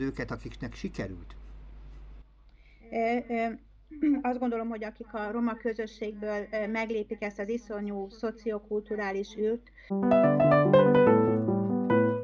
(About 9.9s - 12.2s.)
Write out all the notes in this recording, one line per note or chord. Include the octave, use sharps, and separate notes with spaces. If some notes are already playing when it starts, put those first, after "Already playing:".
Already playing: G3
B3
E5
D3 D5
D3 E5
D5
G3
C5
B4
B3
B4
A2 A4
A2
G3
B3
A2 B4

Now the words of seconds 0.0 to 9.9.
őket, akiknek sikerült? Azt gondolom, hogy akik a roma közösségből meglépik ezt az iszonyú szociokulturális űrt,